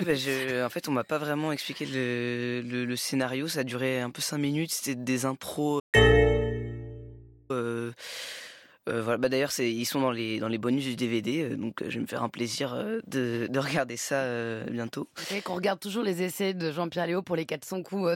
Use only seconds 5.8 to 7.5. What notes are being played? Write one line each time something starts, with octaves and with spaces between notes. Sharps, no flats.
A#1 A#2 A4 A#6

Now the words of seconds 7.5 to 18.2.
Euh, euh, voilà. Bah d'ailleurs, c'est ils sont dans les dans les bonus du DVD, euh, donc je vais me faire un plaisir euh, de, de regarder ça euh, bientôt. Vous savez qu'on regarde toujours les essais de Jean-Pierre Léo pour les 400 coups euh,